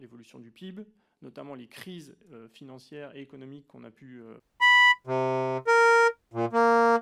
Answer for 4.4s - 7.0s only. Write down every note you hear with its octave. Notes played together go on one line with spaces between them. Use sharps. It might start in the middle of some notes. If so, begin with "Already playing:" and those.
B5
C3
A#4
A#2
A#3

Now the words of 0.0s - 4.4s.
l'évolution du PIB, notamment les crises financières et économiques qu'on a pu